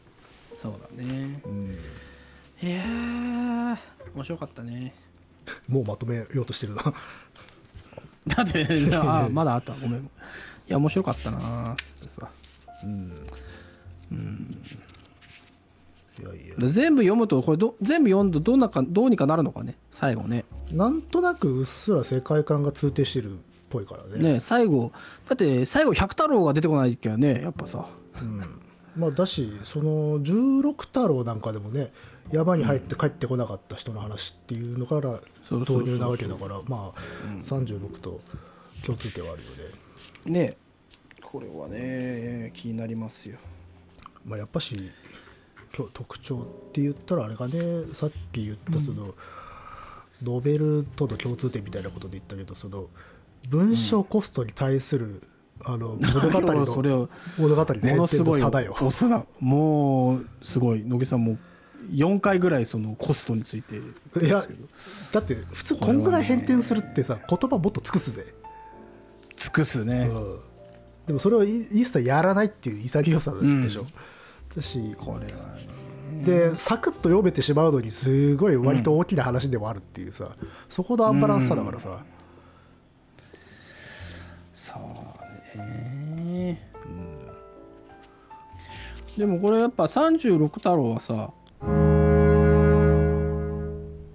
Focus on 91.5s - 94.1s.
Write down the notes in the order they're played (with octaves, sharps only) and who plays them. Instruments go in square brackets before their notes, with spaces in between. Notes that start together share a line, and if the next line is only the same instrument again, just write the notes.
[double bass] D#2 G#3